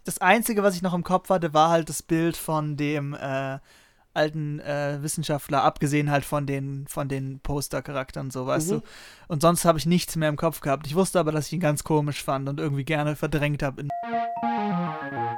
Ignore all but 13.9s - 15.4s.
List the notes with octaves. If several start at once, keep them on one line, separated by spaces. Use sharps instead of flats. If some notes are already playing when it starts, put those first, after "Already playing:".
Already playing: F5
A#3
F5
A#5
A#3 G#5
G#3 A#5
F3 D#6
D#3 C#6
C#3 G#6
C#3
A#2 G#5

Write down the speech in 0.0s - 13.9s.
Das Einzige, was ich noch im Kopf hatte, war halt das Bild von dem äh, alten äh, Wissenschaftler, abgesehen halt von den, von den Poster-Charakteren, so, weißt Mhm. du. Und sonst habe ich nichts mehr im Kopf gehabt. Ich wusste aber, dass ich ihn ganz komisch fand und irgendwie gerne verdrängt habe in